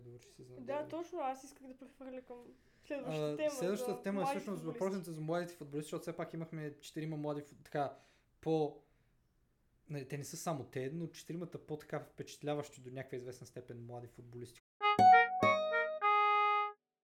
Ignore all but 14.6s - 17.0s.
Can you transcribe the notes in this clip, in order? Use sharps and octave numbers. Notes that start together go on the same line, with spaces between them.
G#4
F#5
A#4
C#5 D#5
A#4
G#4